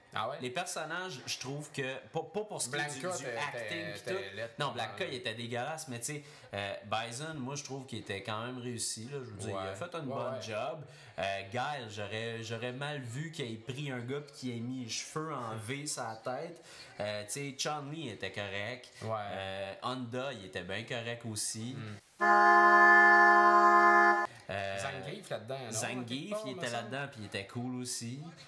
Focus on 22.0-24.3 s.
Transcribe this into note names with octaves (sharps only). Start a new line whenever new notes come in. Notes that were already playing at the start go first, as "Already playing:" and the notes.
G#3 F4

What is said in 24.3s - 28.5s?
Euh, Zangief là-dedans. Zangief, il était là-dedans puis il était cool aussi.